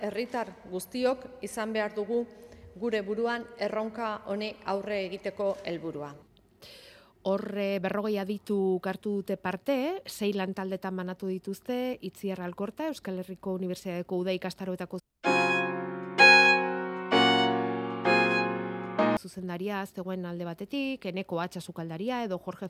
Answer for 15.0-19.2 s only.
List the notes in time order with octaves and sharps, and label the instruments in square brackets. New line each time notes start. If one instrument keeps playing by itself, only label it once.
[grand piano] C#3 F#3 C4 F4 [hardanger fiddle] G#5
[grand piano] F#3 C4 F#4 A#4 [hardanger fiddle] G#5
[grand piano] A#2 F#3 A#3 C#4 F4 [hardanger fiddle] F#5
[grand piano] A#2 F#3 C4 F4 G#4 [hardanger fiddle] G#5
[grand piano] A#2 G#3 D#4